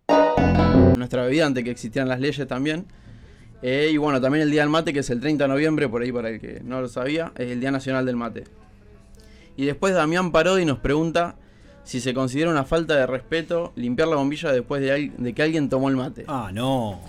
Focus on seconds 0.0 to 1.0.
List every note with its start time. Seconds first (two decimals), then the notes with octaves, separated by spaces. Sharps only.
0.09 B4 D#5 A#5
0.37 F1 B3
0.55 B3 E4
0.74 F#2 C3